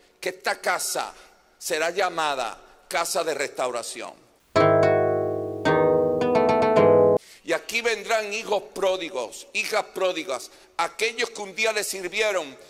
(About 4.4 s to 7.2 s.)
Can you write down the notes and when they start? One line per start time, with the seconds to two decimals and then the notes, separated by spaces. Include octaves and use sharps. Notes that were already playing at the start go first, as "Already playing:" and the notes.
4.56 G#2 D#3 E4
4.83 F#4
5.65 E2 D#3 D#4
6.21 B3
6.35 A3
6.49 A3
6.62 A3
6.76 G#2 E3 G#3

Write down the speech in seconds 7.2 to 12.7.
Y aquí vendrán hijos pródigos, hijas pródigas, aquellos que un día les sirvieron,